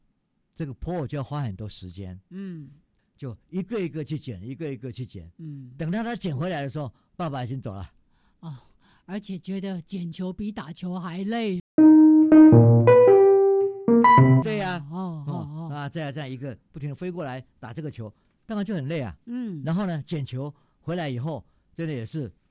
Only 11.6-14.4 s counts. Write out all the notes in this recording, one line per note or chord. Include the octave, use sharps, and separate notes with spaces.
D#4
D#4
A#2
B4
G4
A#3
B5
C3